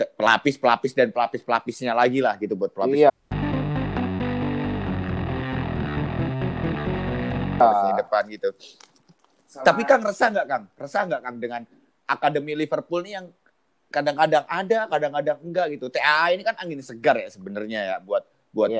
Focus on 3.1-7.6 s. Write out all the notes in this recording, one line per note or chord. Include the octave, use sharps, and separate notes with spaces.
G1
D4
D3 C4
G1 C4
F#2 B3
G1 B3
D3
G1
F#2
E1
C3
E1
D2
E1 D3
C3 E3
E1 F#3
D2 E3
F#1 F#3
B2
F#1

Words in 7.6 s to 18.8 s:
pelapisnya depan gitu. Sama- Tapi Kang resah nggak Kang? Resah nggak Kang dengan akademi Liverpool nih yang kadang-kadang ada, kadang-kadang enggak gitu. TA ini kan angin segar ya sebenarnya ya buat buat Yes.